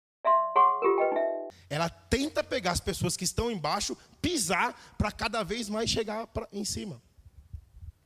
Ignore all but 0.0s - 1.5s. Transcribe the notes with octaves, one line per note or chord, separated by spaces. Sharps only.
D5 E5 F5 C6
G#4 C#5 F#5 C6 C#6
F4 G4 A4 A#4
B4 D#5 G5
D#4 E5